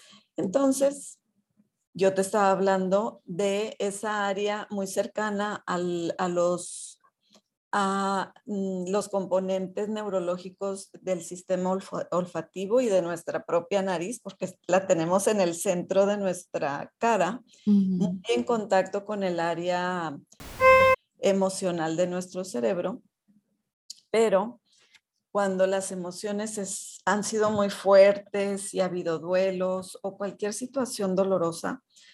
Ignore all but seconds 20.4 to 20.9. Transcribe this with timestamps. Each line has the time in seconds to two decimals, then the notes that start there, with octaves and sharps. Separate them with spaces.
20.61 C5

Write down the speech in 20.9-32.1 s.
emocional de nuestro cerebro, pero cuando las emociones han sido muy fuertes y ha habido duelos o cualquier situación dolorosa,